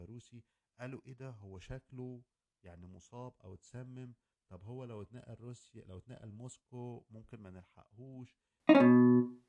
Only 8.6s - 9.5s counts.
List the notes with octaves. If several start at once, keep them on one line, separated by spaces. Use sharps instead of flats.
D#4
C#4
B2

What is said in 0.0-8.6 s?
روسي قالوا إيه ده؟ هو شكله يعني مصاب أو اتسمم؟ طب هو لو اتنقل روسيا لو اتنقل موسكو ممكن ما نلحقهوش؟